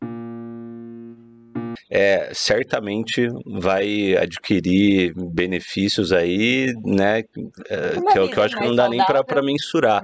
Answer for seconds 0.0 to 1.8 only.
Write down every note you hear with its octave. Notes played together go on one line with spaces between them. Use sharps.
A#2
A#2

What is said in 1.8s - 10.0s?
é, certamente vai adquirir benefícios aí, né, é, que, eu- que vida eu acho que não dá nem para mensurar.